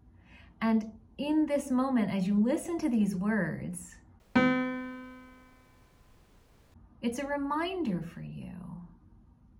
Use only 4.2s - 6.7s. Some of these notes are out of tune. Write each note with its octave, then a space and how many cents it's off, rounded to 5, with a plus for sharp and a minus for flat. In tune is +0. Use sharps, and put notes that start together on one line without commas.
C4 -45